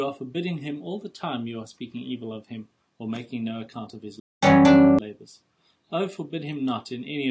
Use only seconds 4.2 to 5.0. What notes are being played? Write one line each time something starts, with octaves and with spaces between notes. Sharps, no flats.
F#2 E3 G3 C#4
D4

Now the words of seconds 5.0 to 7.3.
labors. O forbid him not in any